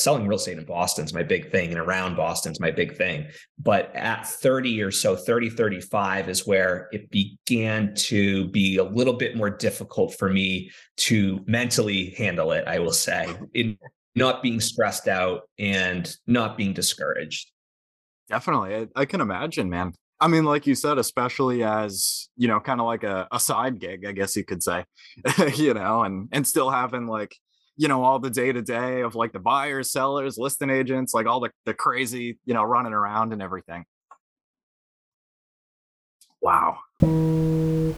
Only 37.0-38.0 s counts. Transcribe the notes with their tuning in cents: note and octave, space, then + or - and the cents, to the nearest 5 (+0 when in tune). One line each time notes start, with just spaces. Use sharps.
D#3 +45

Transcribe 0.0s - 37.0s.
Selling real estate in Boston's my big thing and around Boston's my big thing. But at 30 or so, 30, 35 is where it began to be a little bit more difficult for me to mentally handle it, I will say, in not being stressed out and not being discouraged. Definitely. I, I can imagine, man. I mean, like you said, especially as you know, kind of like a, a side gig, I guess you could say, you know, and and still having like you know all the day to day of like the buyers, sellers, listing agents, like all the the crazy you know running around and everything. Wow,